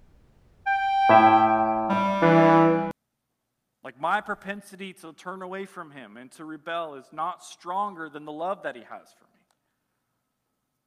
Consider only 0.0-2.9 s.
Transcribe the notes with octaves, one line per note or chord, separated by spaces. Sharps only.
G5
A2 E4 E5
G3
E3 D4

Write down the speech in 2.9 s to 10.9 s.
Like my propensity to turn away from him and to rebel is not stronger than the love that he has for me.